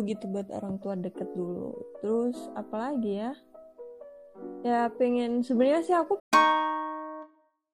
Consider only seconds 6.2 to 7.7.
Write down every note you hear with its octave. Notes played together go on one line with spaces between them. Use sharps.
D#4 C#6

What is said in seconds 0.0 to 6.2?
gitu buat orang tua deket dulu. Terus apalagi ya ya pengen sebenarnya sih aku